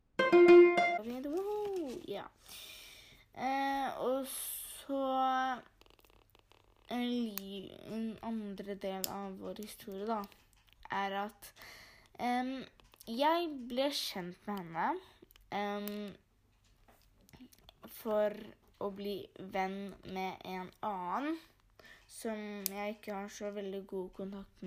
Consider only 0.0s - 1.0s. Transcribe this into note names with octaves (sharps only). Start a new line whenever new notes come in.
C5
F4
F4
F5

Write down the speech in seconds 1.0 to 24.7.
er fint. Woho! Ja. Eh, og så en, andre del av vår historie, da, er at em, jeg ble kjent med henne em, for å bli venn med en annen som jeg ikke har så veldig god kontakt